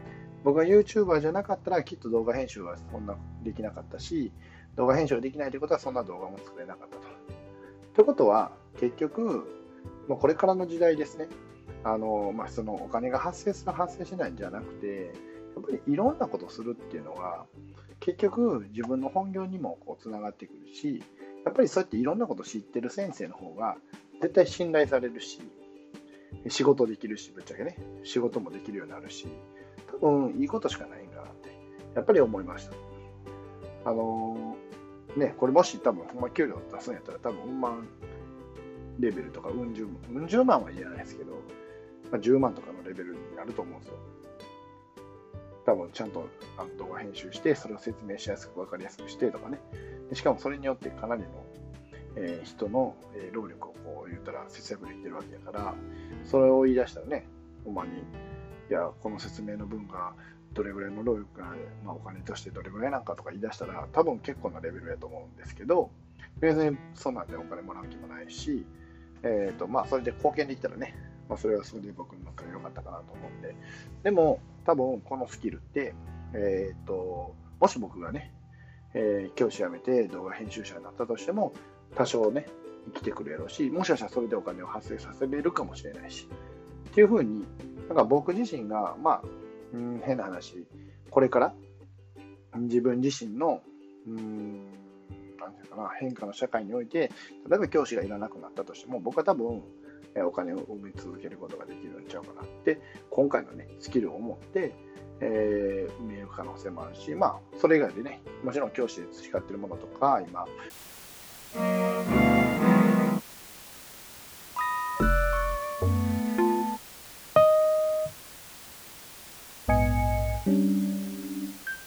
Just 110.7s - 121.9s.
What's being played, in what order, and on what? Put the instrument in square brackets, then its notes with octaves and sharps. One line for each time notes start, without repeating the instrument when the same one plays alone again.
[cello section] F#3 A#3 D#5
D2 B2 E3 G3 F5
D#3 F3 F#3 G#3 B3 E4
[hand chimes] B5 D#6 A#6
[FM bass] F1 [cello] D5 [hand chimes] E6 F#6
[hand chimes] C#6
[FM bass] F#2 [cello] A3 B3
[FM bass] F4 [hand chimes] A5
[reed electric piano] D#5
[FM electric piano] A#1 G#2 B3 D#5 G#5 C#7
G3 C#4 D4
G6